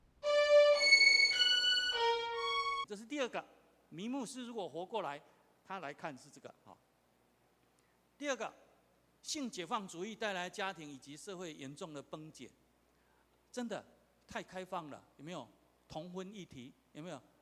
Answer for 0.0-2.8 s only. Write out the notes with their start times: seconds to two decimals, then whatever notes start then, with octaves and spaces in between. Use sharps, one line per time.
0.24 D5
0.76 C#7
1.35 F#6
1.97 A#4
2.34 C#6